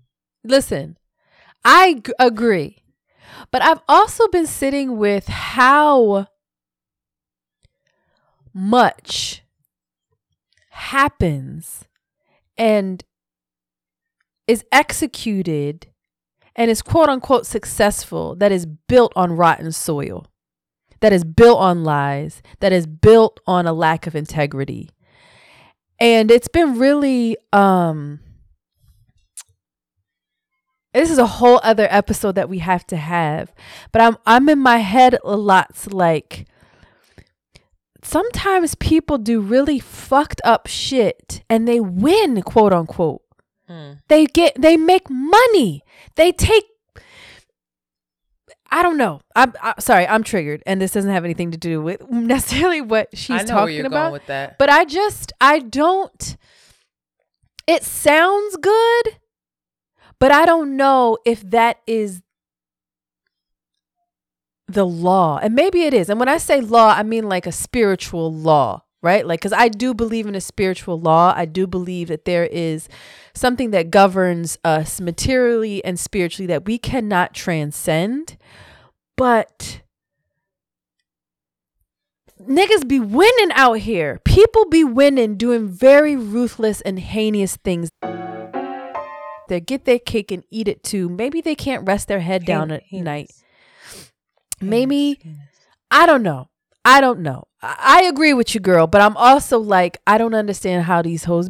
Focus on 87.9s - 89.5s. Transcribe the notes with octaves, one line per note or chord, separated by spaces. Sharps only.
A2 F3 A3 C#5 F#5
C4 C#4 F#4 F5 G5
D5 D#5 A5 C6